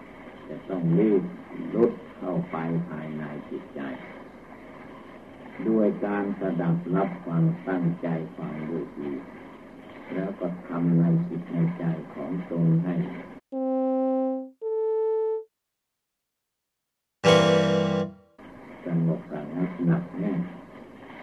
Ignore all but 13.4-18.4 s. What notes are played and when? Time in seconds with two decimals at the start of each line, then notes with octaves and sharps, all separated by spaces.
13.54 C4
14.63 A4
17.24 G2 E3 G3 A#3 C4 C#6